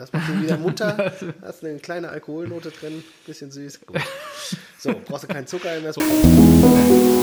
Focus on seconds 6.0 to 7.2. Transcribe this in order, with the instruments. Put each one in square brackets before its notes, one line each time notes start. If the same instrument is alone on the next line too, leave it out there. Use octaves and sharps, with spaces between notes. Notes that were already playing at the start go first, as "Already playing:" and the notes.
Already playing: [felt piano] D#4
D#4
[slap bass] E2
[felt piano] G#3
B3
F#4